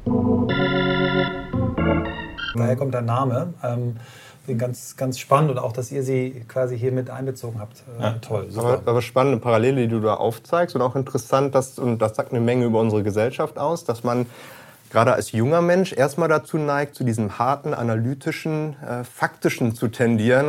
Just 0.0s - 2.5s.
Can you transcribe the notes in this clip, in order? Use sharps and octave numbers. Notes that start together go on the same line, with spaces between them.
G2 B2 A3 B3
C#3 F#3 F5 B5 A6
F#2 A#2 C4
E2 E3 A3 D4 C#5 F5
A#5
F6 G6